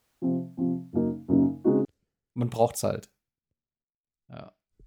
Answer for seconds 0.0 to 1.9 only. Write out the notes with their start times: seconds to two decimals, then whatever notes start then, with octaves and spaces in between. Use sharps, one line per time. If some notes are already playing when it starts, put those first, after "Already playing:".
0.22 C3 F3 C4
0.57 C3 F3 C4
0.93 F#2 C#3 F#3 A#3 D#4
1.28 F#2 C#3 F#3 A#3 D#4
1.64 C#3 G#3 C4 D#4 F#4